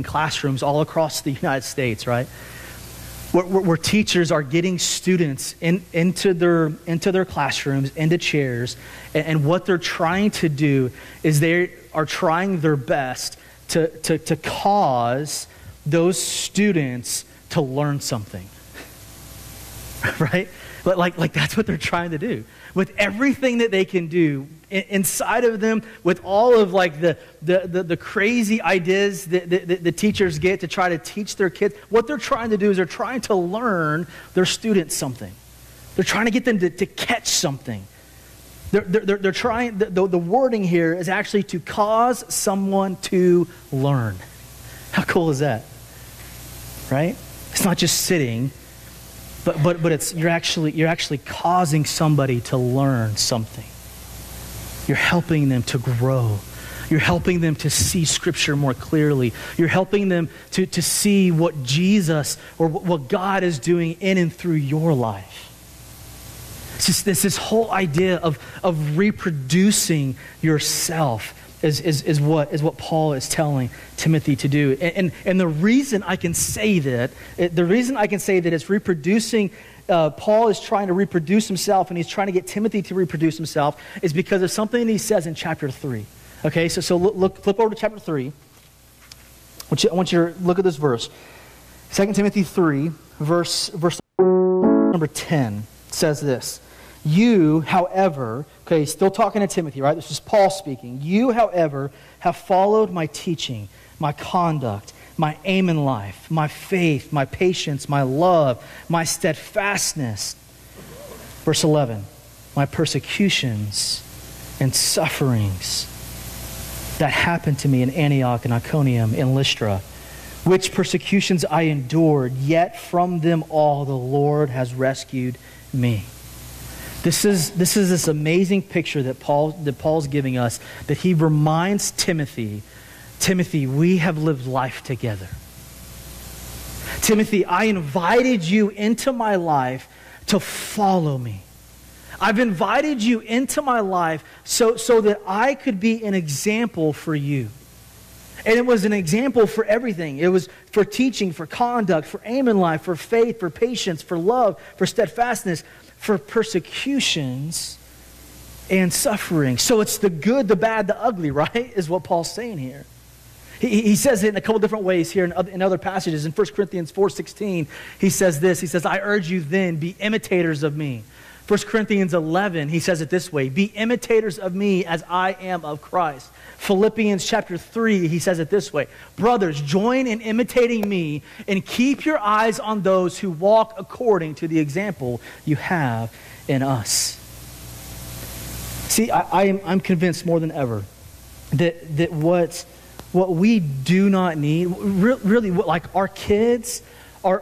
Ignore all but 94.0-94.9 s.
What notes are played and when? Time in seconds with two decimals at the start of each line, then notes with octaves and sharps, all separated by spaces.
94.19 F#3
94.62 A3 C#4 E4